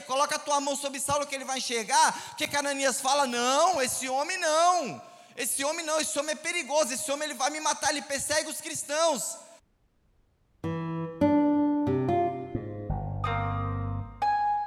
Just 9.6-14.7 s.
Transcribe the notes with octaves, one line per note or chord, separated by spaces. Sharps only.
E3
D4
C3
F4
G#2
G1
A#3 C4 D#6
G#5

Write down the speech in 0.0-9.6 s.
coloca a tua mão sobre Saulo que ele vai enxergar. O que, que Ananias fala? Não, esse homem não. Esse homem não, esse homem é perigoso, esse homem ele vai me matar, ele persegue os cristãos.